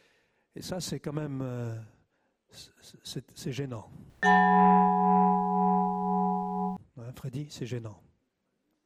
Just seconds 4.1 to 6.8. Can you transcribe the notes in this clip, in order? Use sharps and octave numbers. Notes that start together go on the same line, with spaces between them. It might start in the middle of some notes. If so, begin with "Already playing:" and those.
F#3 G#4 F#5 G#5 B5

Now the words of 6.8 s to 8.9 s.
Hein, Freddy, c'est gênant.